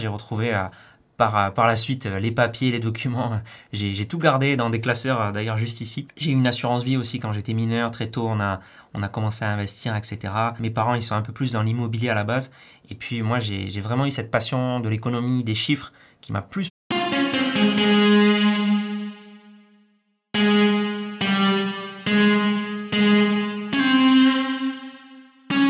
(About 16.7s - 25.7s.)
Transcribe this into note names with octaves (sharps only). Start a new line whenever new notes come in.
F4
C#4
C4
G#3
G#3
G#3
G3
G#3
G#3
C#4
C4
C#4